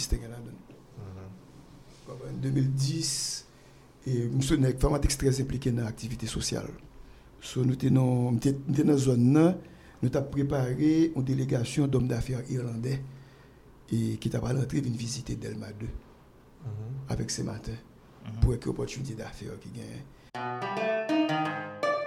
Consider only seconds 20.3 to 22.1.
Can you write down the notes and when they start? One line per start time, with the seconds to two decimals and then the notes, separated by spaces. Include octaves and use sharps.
20.35 B2
20.62 G3
20.77 A3
21.09 D#4
21.29 D#3
21.45 G#2
21.83 D5